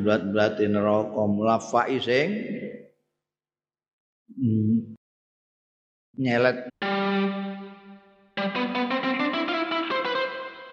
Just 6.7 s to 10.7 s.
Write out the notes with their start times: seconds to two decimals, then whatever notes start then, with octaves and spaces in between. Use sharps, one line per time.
6.82 G3
8.38 G3
8.56 B3
8.75 B3
8.91 C4
9.04 C4
9.20 D4
9.34 E4
9.49 F4
9.54 E4
9.72 E4
9.91 C5
10.05 B4
10.15 C5